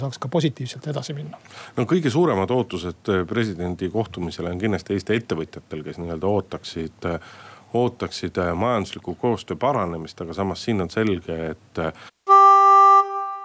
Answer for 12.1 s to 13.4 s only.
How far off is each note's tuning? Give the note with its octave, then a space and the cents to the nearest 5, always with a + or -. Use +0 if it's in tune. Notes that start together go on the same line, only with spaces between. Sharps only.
G4 +10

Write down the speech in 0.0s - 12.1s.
saaks ka positiivselt edasi minna. no kõige suuremad ootused eh, presidendi kohtumisele on kindlasti Eesti ettevõtjatel, kes nii-öelda ootaksid ootaksid äh, majandusliku koostöö paranemist, aga samas siin on selge, et äh,